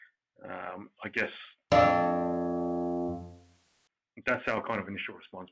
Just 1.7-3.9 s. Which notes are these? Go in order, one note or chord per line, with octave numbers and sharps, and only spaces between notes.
F2 D4